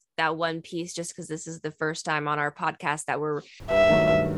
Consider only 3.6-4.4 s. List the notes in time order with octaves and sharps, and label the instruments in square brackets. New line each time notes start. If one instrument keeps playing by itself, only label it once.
[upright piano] G2 [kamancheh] E5
[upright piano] D#3 F#3 A3
G2